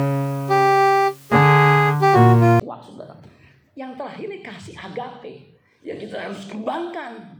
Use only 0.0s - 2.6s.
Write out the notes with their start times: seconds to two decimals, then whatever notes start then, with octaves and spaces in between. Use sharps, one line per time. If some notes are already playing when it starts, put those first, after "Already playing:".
Already playing: C#3
0.50 G4
1.31 D3 G#4
2.02 G4
2.13 A#2 F#4
2.41 F4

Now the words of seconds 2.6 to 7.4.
kuat saudara. Yang terakhir ini kasih agape ya. Kita harus kembangkan.